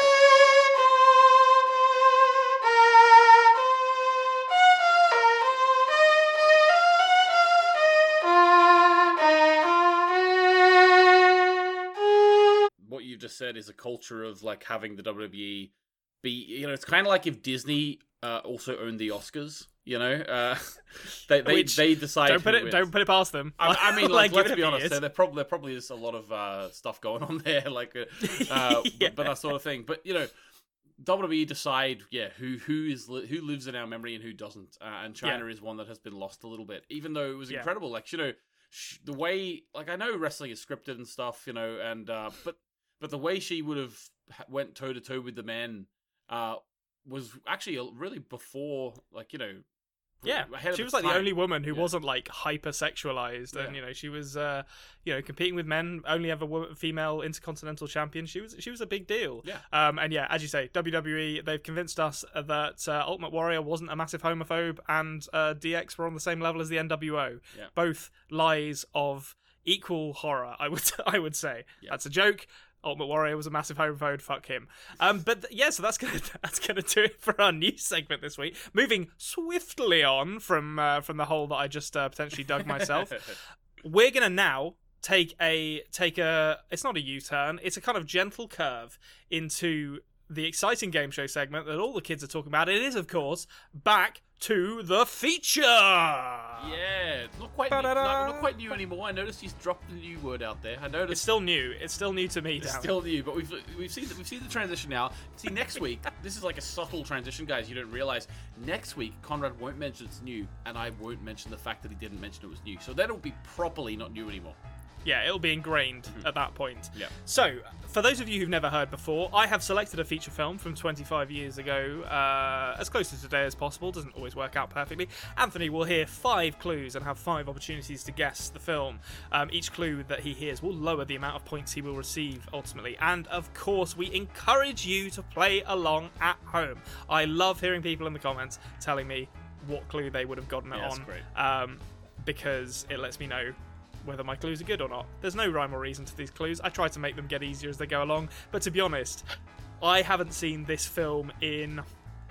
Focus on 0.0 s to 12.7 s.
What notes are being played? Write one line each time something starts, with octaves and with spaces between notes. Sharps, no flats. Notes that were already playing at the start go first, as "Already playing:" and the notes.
Already playing: C#5
C5
C5
A#4
C5
F#5
F5
A#4
C5
D#5
D#5
F5
F#5
F5
D#5
F4
D#4
F4
F#4
G#4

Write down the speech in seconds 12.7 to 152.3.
what you've just said is a culture of like having the WWE be, you know, it's kind of like if Disney uh, also owned the Oscars. You know, uh, they they, Which- they decide. don't put it, wins. don't put it past them. I, I mean, like, give let's be honest. There, probably there probably is a lot of uh, stuff going on there, like, uh, uh, Yeah. but, but that sort of thing. But you know, WWE decide, yeah, who who is li- who lives in our memory and who doesn't, uh, and Chyna is one that has been lost a little bit, even though it was Yeah. incredible. Like, you know, sh- the way, like, I know wrestling is scripted and stuff, you know, and uh, but but the way she would have went toe to toe with the men uh, was actually really before, like, you know. Yeah, she was like the only woman who Yeah. wasn't like hyper sexualized, and Yeah. you know she was, uh, you know, competing with men. Only ever female intercontinental champion. She was she was a big deal. Yeah. Um, and yeah, as you say, WWE they've convinced us that uh, Ultimate Warrior wasn't a massive homophobe, and uh, DX were on the same level as the NWO. Yeah. Both lies of equal horror. I would I would say Yeah. that's a joke. Ultimate Warrior was a massive homophobe. Fuck him. Um, but th- yeah, so that's gonna that's gonna do it for our news segment this week. Moving swiftly on from uh, from the hole that I just uh, potentially dug myself, we're gonna now take a take a. It's not a U turn. It's a kind of gentle curve into the exciting game show segment that all the kids are talking about. It is, of course, back to the feature. Yeah, it's not quite new, not, not quite new anymore. I noticed he's dropped a new word out there. I noticed It's still new. It's still new to me. it's still new, but we've we've seen the, we've seen the transition now. See, next week this is like a subtle transition, guys. You don't realize. Next week Konrad won't mention it's new, and I won't mention the fact that he didn't mention it was new. So that'll be properly not new anymore. Yeah, it'll be ingrained at that point. Mm-hmm. Yeah. So, for those of you who've never heard before, I have selected a feature film from 25 years ago, uh, as close to today as possible. Doesn't always work out perfectly. Anthony will hear five clues and have five opportunities to guess the film. Um, each clue that he hears will lower the amount of points he will receive ultimately. And of course, we encourage you to play along at home. I love hearing people in the comments telling me what clue they would have gotten it Yeah, on um, because it lets me know whether my clues are good or not. There's no rhyme or reason to these clues. I try to make them get easier as they go along, but to be honest, I haven't seen this film in.